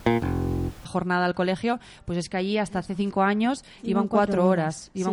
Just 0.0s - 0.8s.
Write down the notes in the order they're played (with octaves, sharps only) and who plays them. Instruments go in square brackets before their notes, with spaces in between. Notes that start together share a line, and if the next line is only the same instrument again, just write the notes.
[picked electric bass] A#2
F1